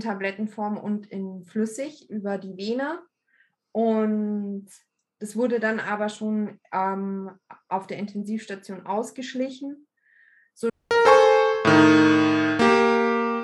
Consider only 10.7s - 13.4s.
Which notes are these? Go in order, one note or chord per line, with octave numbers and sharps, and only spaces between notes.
A#4
A4 C5 G#5 C#6
A2 D#3
A#3 G4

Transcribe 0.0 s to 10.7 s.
Tablettenform und in flüssig über die Vene. Und das wurde dann aber schon ähm, auf der Intensivstation ausgeschlichen so